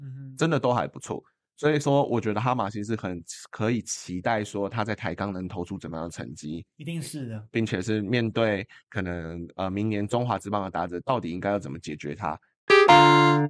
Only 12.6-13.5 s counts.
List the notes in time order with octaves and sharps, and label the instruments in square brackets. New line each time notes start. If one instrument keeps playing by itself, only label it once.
[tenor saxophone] G4 [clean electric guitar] G#4
[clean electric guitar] D3 F5 A#5 [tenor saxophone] F4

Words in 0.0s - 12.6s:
嗯哼，真的都还不错。所以说，我觉得哈马其实很可以期待说他在台钢能投出怎么样的成绩，一定是的，并且是面对可能呃明年中华职棒的打者，到底应该要怎么解决他，